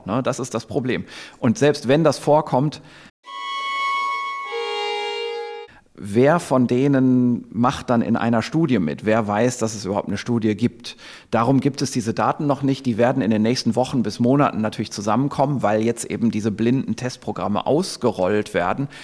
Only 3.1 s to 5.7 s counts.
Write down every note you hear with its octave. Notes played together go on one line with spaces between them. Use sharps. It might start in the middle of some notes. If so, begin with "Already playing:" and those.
B5 C#6
G#4 A#4